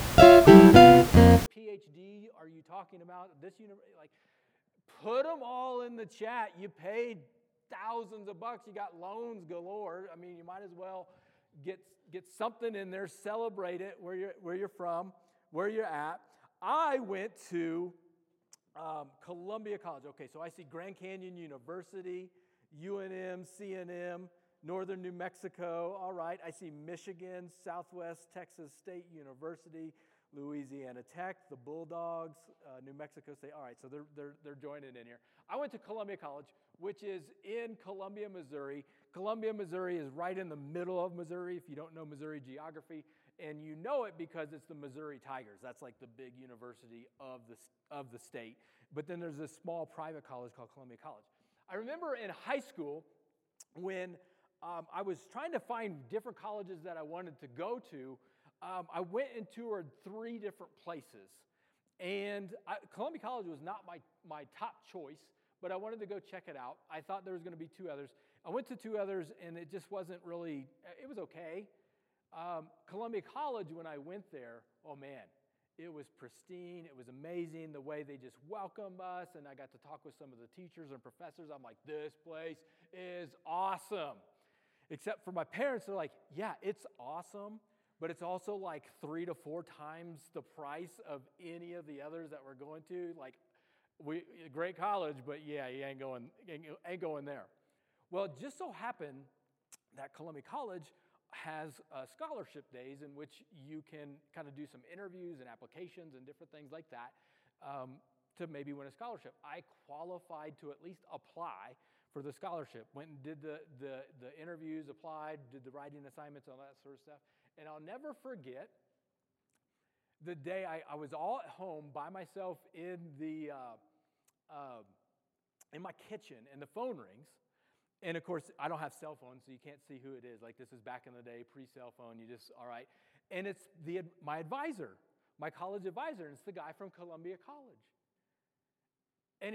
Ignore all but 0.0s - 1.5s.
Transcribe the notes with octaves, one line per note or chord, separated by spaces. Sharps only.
F4 C#5 E5 F5
F#3 G3 E4 G4 A4
C3 B3 F4 F5
F2 A#3